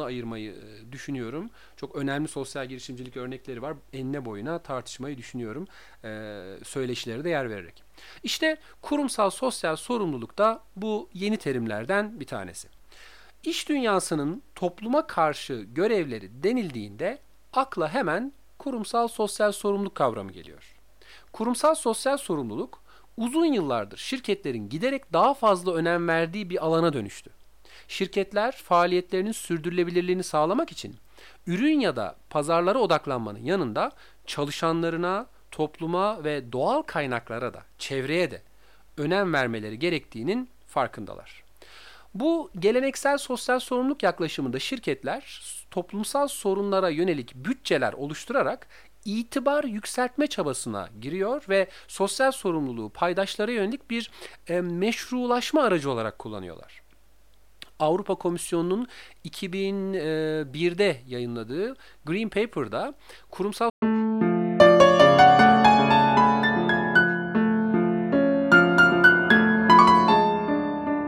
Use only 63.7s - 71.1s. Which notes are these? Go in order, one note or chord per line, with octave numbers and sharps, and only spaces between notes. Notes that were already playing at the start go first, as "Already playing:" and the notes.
A3
F3
F3 D5
C#5
C#3 D5
F#5
A3 F#5
G#5
C#3
A5
A3 B5
A6
F3
G#6
F3 F#6
A3
F3
C#4
F3 F6
F6
F3
F#6
A3 G#6
F3 B5
C#6
B5
G#3 A5
D4
D4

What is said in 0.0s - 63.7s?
ayırmayı e, düşünüyorum. Çok önemli sosyal girişimcilik örnekleri var. Enine boyuna tartışmayı düşünüyorum. E, söyleşilere de yer vererek. İşte kurumsal sosyal sorumluluk da bu yeni terimlerden bir tanesi. İş dünyasının topluma karşı görevleri denildiğinde akla hemen kurumsal sosyal sorumluluk kavramı geliyor. Kurumsal sosyal sorumluluk uzun yıllardır şirketlerin giderek daha fazla önem verdiği bir alana dönüştü. Şirketler faaliyetlerinin sürdürülebilirliğini sağlamak için ürün ya da pazarlara odaklanmanın yanında çalışanlarına, topluma ve doğal kaynaklara da, çevreye de önem vermeleri gerektiğinin farkındalar. Bu geleneksel sosyal sorumluluk yaklaşımında şirketler toplumsal sorunlara yönelik bütçeler oluşturarak itibar yükseltme çabasına giriyor ve sosyal sorumluluğu paydaşlara yönelik bir e, meşrulaşma aracı olarak kullanıyorlar. Avrupa Komisyonu'nun 2001'de yayınladığı Green Paper'da kurumsal